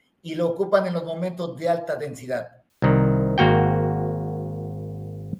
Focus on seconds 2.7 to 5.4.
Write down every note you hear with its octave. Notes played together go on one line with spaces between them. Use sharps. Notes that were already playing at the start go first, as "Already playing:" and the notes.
C2 D#3
G#1 A#3 F#4 G5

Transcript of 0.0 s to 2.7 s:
y lo ocupan en los momentos de alta densidad.